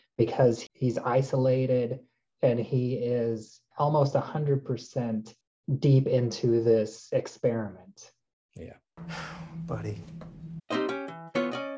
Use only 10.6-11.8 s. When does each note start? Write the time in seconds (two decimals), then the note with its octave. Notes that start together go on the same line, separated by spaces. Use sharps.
10.70 G3 C4 D#4 C5 D#5
10.89 C#4 G4
11.08 E3
11.35 E2 E3 B3 F4 C#5
11.51 C#4 D5 D#5